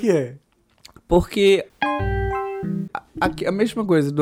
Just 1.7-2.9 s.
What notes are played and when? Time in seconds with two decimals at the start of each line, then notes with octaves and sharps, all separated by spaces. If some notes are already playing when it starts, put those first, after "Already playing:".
1.82 D4 D5 G#5 C6
1.99 A#1 G2 G4
2.31 G5 C6 E6
2.63 E3 G3